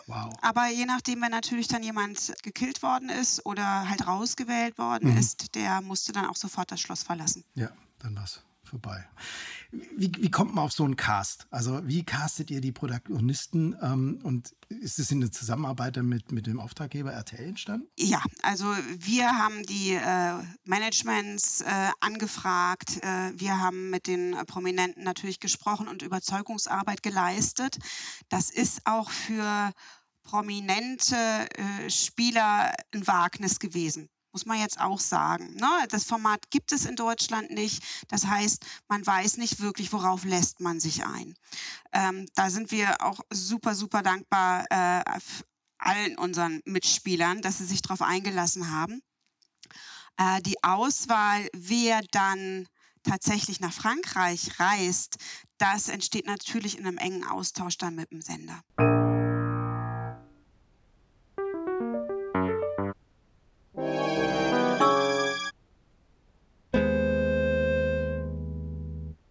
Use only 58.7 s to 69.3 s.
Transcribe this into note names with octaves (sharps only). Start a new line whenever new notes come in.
A#1 A#4 D#7
G4
E4
F#4
A#3
D5
G4
F#2
A4
D5
G2
D#3 G3 C4 E4 C#5 G5 G#5
C2 F#3 G5 G6
B3 D6 G#6
C#3 D4 C#6 E6
D#2 G#3 B3 C5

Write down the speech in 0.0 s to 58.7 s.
Wow. Aber je nachdem, wenn natürlich dann jemand gekillt worden ist oder halt rausgewählt worden mhm. ist, der musste dann auch sofort das Schloss verlassen. Ja, dann war's vorbei. Wie, wie kommt man auf so einen Cast? Also wie castet ihr die Protagonisten ähm, und ist es in der Zusammenarbeit mit, mit dem Auftraggeber RTL entstanden? Ja, also wir haben die äh, Managements äh, angefragt, äh, wir haben mit den Prominenten natürlich gesprochen und Überzeugungsarbeit geleistet. Das ist auch für prominente äh, Spieler ein Wagnis gewesen muss man jetzt auch sagen. Ne? Das Format gibt es in Deutschland nicht. Das heißt, man weiß nicht wirklich, worauf lässt man sich ein. Ähm, da sind wir auch super, super dankbar äh, allen unseren Mitspielern, dass sie sich darauf eingelassen haben. Äh, die Auswahl, wer dann tatsächlich nach Frankreich reist, das entsteht natürlich in einem engen Austausch dann mit dem Sender.